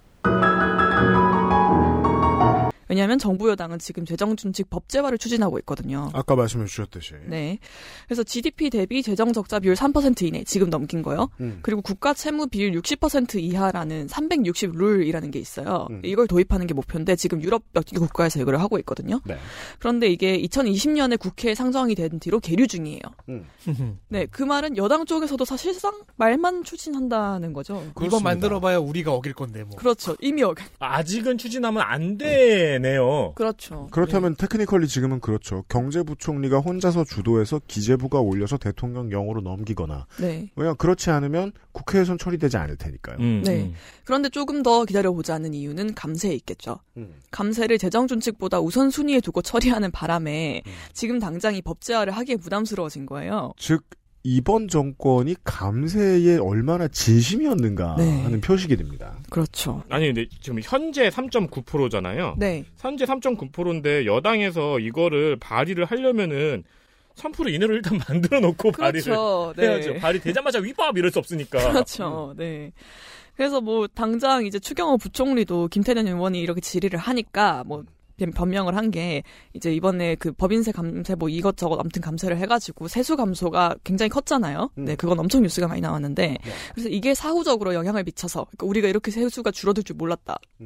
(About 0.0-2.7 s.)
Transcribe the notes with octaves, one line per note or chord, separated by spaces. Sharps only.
A#2 F#3 A#3 E4 D#6 F#6
E6 G#6
D#6 F#6
E6 G#6
G#6
A#2 F#3 A#3 D#6 F#6
B5 D#6
A#5 C#6
G#5 B5
E1 E2 D#3
A#5 C#6
A#5 C#6
B1 A#2 A#3 E4 F#5 A#5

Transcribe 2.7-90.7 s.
왜냐하면 정부 여당은 지금 재정준칙 법제화를 추진하고 있거든요. 아까 말씀해 주셨듯이. 네. 그래서 GDP 대비 재정 적자 비율 3% 이내 지금 넘긴 거요. 음. 그리고 국가 채무 비율 60% 이하라는 360 룰이라는 게 있어요. 음. 이걸 도입하는 게 목표인데 지금 유럽 몇개 국가에서 이걸 하고 있거든요. 네. 그런데 이게 2020년에 국회에 상정이 된 뒤로 계류 중이에요. 음. 네, 그 말은 여당 쪽에서도 사실상 말만 추진한다는 거죠. 그렇습니다. 만들어봐야 우리가 어길 건데 뭐. 그렇죠. 이미 어 아직은 추진하면 안 되네요. 그렇죠. 그렇다면 테크니컬리 지금은 그렇죠. 경제부총리가 혼자서 주도해서 기재부가 올려서 대통령령으로 넘기거나 네. 왜냐 그렇지 않으면 국회에선 처리되지 않을 테니까요. 음, 네. 음. 그런데 조금 더 기다려보자는 이유는 감세에 있겠죠. 음. 감세를 재정준칙보다 우선순위에 두고 처리하는 바람에 지금 당장 이 법제화를 하기에 부담스러워진 거예요. 즉 이번 정권이 감세에 얼마나 진심이었는가 네. 하는 표식이 됩니다. 그렇죠. 아니 근데 지금 현재 3.9%잖아요. 네. 현재 3.9%인데 여당에서 이거를 발의를 하려면은 3% 이내로 일단 만들어 놓고 발의를 그렇죠. 해야죠. 네. 발의 되자마자 위법 이럴 수 없으니까. 그렇죠. 네. 그래서 뭐 당장 이제 추경호 부총리도 김태년 의원이 이렇게 질의를 하니까 뭐 변명을 한 게 이제 이번에 그 법인세 감세 뭐 이것저것 아무튼 감세를 해가지고 세수 감소가 굉장히 컸잖아요. 네, 그건 엄청 뉴스가 많이 나왔는데 그래서 이게 사후적으로 영향을 미쳐서 그러니까 우리가 이렇게 세수가 줄어들 줄 몰랐다.